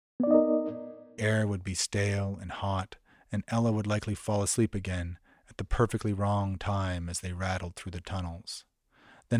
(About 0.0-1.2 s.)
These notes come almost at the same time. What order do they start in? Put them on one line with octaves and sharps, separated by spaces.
B3 D5 D#4 D#5 A#4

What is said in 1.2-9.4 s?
air would be stale and hot, and Ella would likely fall asleep again at the perfectly wrong time as they rattled through the tunnels. Then